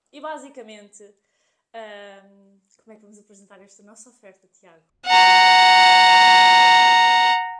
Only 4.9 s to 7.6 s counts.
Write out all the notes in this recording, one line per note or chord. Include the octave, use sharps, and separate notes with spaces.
F#5 A#5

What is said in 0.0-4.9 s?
E basicamente, ahm, como é que vamos apresentar esta nossa oferta, Tiago?